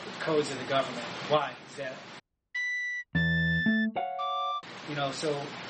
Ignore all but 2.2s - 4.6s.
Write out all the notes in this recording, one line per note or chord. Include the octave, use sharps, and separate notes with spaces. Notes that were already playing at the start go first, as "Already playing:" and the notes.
B6
E2 A6
A3
C#5 F5 F#5
D6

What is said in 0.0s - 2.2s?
codes of the government. Why is that?